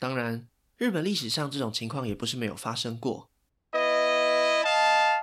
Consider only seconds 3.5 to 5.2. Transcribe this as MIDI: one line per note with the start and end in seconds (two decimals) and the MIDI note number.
3.74 4.59 59
3.74 4.59 64
3.74 4.59 75
4.64 5.18 75
4.64 5.18 77
4.64 5.18 81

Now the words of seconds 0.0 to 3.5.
当然，日本历史上这种情况也不是没有发生过。